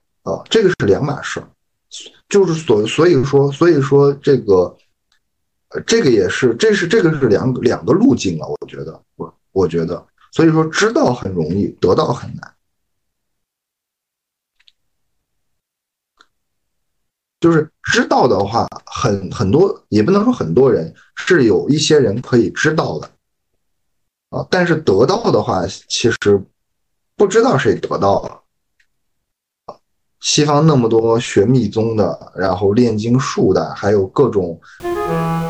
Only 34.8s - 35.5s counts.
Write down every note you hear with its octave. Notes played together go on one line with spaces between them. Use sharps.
F4
G#4
E3